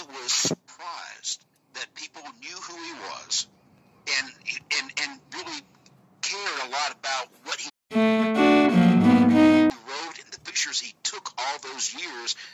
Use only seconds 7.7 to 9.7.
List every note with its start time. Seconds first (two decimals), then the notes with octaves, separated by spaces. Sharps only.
7.92 A3
8.36 D4 F#4
8.72 F3 F#3 A#3
9.01 G#2 A#3 B3
9.32 B3 D#4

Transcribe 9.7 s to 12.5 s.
wrote and the pictures he took all those years,